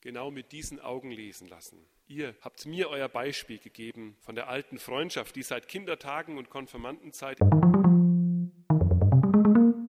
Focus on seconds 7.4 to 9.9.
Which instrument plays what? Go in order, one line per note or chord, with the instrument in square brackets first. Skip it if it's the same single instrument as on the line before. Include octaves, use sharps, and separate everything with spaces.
[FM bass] G2
D#3
F3
G3
F3
D#3
F2
F2
G2
C3
G3
G#3
G#3
A#3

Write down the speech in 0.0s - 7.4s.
genau mit diesen Augen lesen lassen. Ihr habt mir euer Beispiel gegeben von der alten Freundschaft, die seit Kindertagen und Konfirmandenzeit